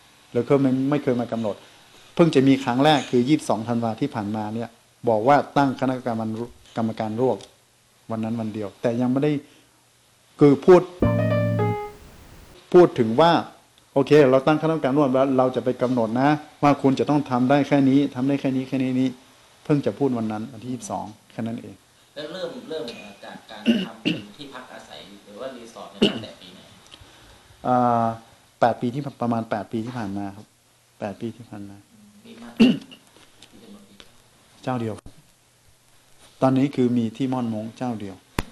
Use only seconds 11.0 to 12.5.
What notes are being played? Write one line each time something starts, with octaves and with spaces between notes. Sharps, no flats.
A2 F3 A#3 C#4 D5
D#5
D5
G#4